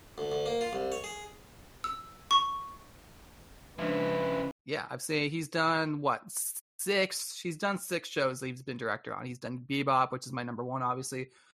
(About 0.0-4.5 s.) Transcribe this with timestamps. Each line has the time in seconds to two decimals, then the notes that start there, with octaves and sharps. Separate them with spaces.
0.18 D2
0.32 D2
0.46 A#3
0.61 F4
0.73 C2
0.92 C#5
1.04 G#4
1.84 E6
2.31 C#6
3.78 C#3 F3 G#3 D4 E4 B4